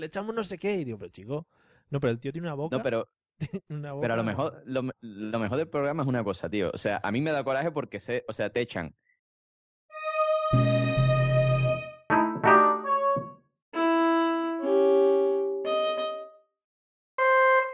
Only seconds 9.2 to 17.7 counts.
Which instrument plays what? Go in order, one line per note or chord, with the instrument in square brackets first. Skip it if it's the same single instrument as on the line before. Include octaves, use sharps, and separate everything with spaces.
[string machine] D#5 D#6
[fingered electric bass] B2 G#3 C#4
E1 C3
[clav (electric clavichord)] A3 D#4 E4
[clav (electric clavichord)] A3 F#4 G4 [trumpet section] D4 D#4
[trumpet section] C#5
[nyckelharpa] E4
C#4 G4
D#5
[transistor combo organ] C5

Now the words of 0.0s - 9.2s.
le echamos no sé qué. Y digo, pero chico, no, pero el tío tiene una boca. No, pero, una boca- pero a lo mejor, lo, lo mejor del programa es una cosa, tío. O sea, a mí me da coraje porque se, o sea, te echan